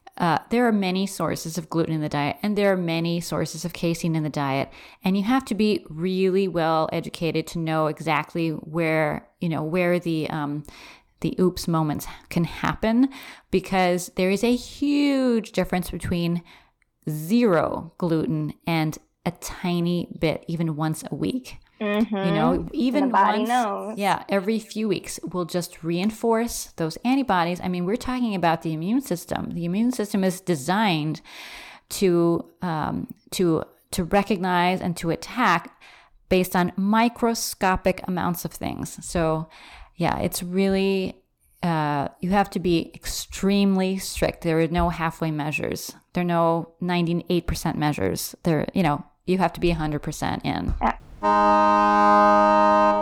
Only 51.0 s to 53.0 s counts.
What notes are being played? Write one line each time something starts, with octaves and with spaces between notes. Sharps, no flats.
G#3 D#4